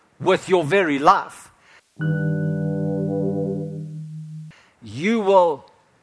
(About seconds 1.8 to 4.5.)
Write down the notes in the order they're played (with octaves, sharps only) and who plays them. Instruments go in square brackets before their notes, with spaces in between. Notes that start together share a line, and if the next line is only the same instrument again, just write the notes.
[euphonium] G2 [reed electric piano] D#3 F#6